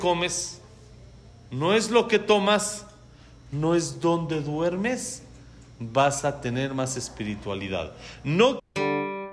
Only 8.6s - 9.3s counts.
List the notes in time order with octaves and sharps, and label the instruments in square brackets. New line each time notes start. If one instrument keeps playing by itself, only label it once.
[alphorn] D3 [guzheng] G3